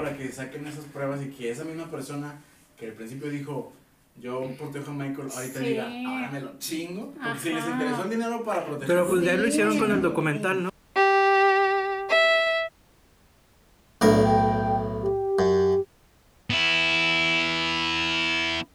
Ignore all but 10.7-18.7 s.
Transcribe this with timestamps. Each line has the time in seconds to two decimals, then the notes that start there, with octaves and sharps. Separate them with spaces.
10.94 G4
12.09 E5
14.01 B1 A2 D4 A#4
14.24 G5
15.02 G4
15.39 F#2
16.50 B3 E4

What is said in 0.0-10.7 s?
para que saquen esas pruebas y que esa misma persona que al principio dijo yo protejo a Michael, ahorita Sí. diga, ahora me lo chingo. Porque si les Ajá. interesó el dinero para proteger Pero pues ya lo hicieron con el documental, ¿no?